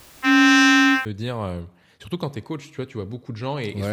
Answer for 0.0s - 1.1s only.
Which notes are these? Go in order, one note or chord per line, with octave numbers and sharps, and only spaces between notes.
C4 C#4